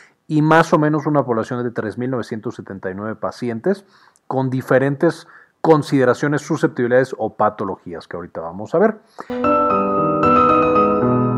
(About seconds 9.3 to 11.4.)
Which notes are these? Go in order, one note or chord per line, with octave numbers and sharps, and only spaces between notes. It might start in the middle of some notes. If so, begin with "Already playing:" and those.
Already playing: B3
D4 E6
G3 D#6
D#3
B3 E6
D#6
D#4 D#6
D#6
G#3 D#6
B2